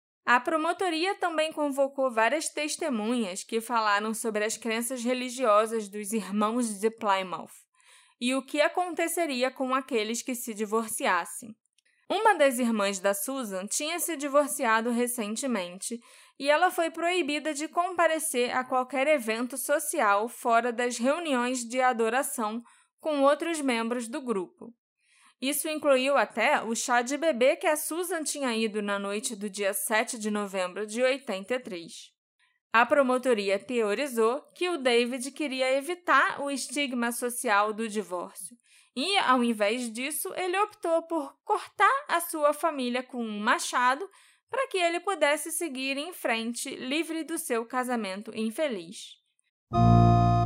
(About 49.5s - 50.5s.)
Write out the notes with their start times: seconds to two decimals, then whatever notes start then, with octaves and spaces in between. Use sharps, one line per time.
49.74 A#1 F4 D#6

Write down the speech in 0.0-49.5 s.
A promotoria também convocou várias testemunhas que falaram sobre as crenças religiosas dos irmãos de Plymouth e o que aconteceria com aqueles que se divorciassem. Uma das irmãs da Susan tinha se divorciado recentemente e ela foi proibida de comparecer a qualquer evento social fora das reuniões de adoração com outros membros do grupo. Isso incluiu até o chá de bebê que a Susan tinha ido na noite do dia 7 de novembro de 83. A promotoria teorizou que o David queria evitar o estigma social do divórcio e, ao invés disso, ele optou por cortar a sua família com um machado para que ele pudesse seguir em frente livre do seu casamento infeliz.